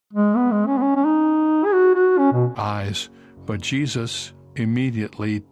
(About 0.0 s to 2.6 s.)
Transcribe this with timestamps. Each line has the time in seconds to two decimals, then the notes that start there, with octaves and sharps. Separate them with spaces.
0.13 G#3
0.36 B3
0.51 G#3
0.67 C#4
0.77 B3
0.82 C#4
0.96 C#4
1.04 D#4
1.65 G#4
1.72 F#4
1.95 F#4
2.18 C#4
2.32 B2